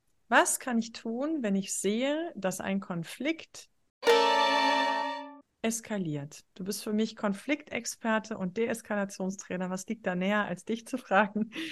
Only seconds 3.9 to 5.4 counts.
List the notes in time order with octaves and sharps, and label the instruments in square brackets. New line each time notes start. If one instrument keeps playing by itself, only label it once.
[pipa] A3 A#4 [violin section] C#4 D5 A5 [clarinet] A#5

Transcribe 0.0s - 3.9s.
was kann ich tun, wenn ich sehe, dass ein Konflikt